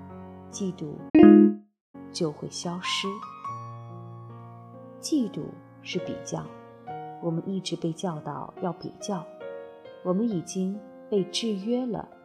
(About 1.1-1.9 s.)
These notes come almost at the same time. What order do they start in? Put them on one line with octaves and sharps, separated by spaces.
D#4 F4 G#3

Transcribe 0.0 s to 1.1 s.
嫉妒